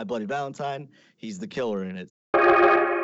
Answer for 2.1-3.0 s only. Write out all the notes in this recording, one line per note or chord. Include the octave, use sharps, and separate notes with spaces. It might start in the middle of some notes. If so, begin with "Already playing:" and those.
F4 G4 G#4 C#5 D#5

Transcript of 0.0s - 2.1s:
Bloody Valentine, he's the killer in it.